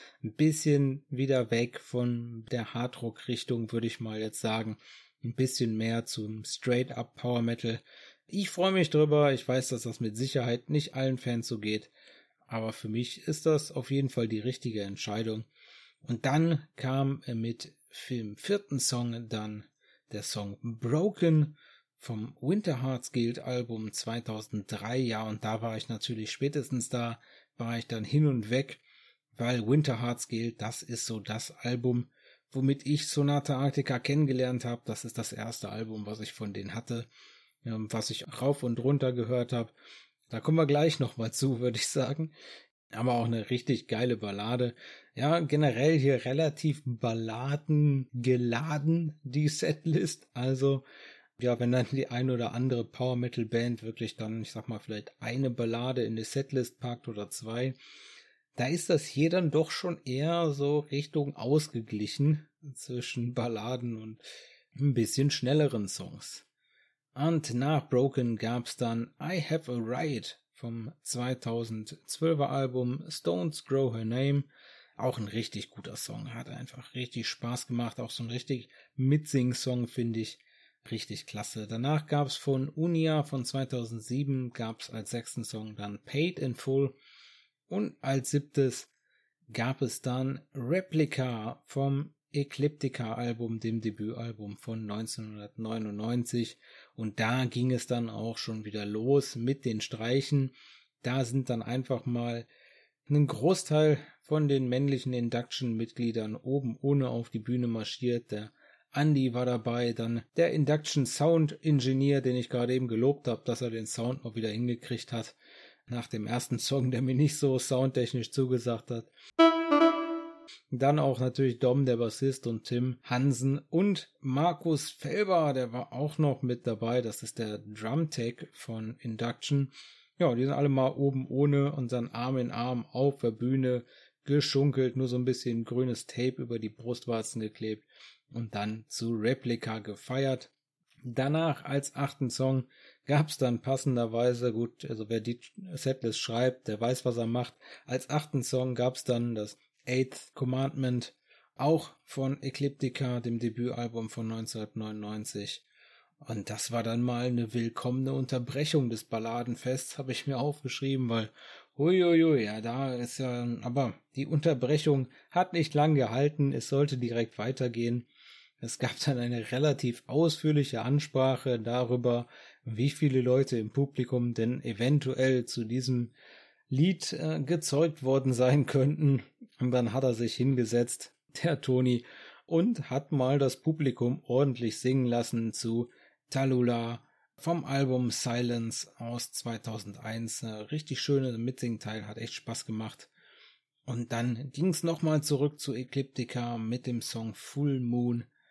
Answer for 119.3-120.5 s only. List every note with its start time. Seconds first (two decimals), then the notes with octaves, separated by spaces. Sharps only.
119.39 E4
119.71 D4
119.80 E4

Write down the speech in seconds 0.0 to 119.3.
Ein bisschen wieder weg von der Hardrock-Richtung, würde ich mal jetzt sagen. Ein bisschen mehr zum Straight-up Power Metal. Ich freue mich drüber. Ich weiß, dass das mit Sicherheit nicht allen Fans so geht. Aber für mich ist das auf jeden Fall die richtige Entscheidung. Und dann kam mit dem vierten Song dann der Song Broken vom Winter Hearts Guild Album 2003. Ja, und da war ich natürlich spätestens da, war ich dann hin und weg, weil Winter Hearts Guild, das ist so das Album, womit ich Sonata Arctica kennengelernt habe. Das ist das erste Album, was ich von denen hatte, ähm, was ich rauf und runter gehört habe. Da kommen wir gleich nochmal zu, würde ich sagen. Aber auch eine richtig geile Ballade. Ja, generell hier relativ Balladen geladen, die Setlist. Also ja, wenn dann die ein oder andere Power Metal Band wirklich dann, ich sag mal, vielleicht eine Ballade in die Setlist packt oder zwei, da ist das hier dann doch schon eher so Richtung ausgeglichen zwischen Balladen und ein bisschen schnelleren Songs. Und nach Broken gab's dann I Have a Right vom 2012er Album Stones Grow Her Name. Auch ein richtig guter Song, hat einfach richtig Spaß gemacht, auch so ein richtig Mitsing-Song, finde ich. Richtig klasse. Danach gab's von Unia von 2007 gab's als sechsten Song dann Paid in Full und als siebtes gab es dann Replica vom Ecliptica Album, dem Debütalbum von 1999 und da ging es dann auch schon wieder los mit den Streichen. Da sind dann einfach mal ein Großteil von den männlichen Induction-Mitgliedern oben ohne auf die Bühne marschiert. Der Andy war dabei, dann der Induction Sound Engineer, den ich gerade eben gelobt habe, dass er den Sound noch wieder hingekriegt hat. Nach dem ersten Song, der mir nicht so soundtechnisch zugesagt hat.